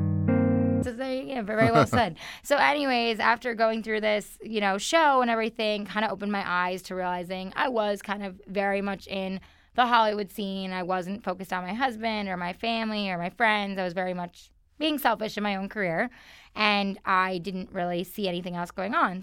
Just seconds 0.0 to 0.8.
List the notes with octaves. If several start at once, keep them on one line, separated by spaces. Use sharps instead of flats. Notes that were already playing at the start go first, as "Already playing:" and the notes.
Already playing: G2 D#3
A#3 C4